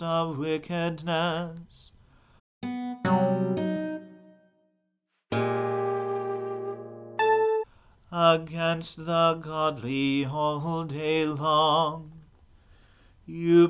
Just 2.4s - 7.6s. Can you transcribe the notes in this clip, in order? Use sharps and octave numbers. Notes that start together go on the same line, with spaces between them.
B3
C3 F#3 G3
D#4
A#2 G#3 G4
A4 A5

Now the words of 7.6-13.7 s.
against the godly all day long? You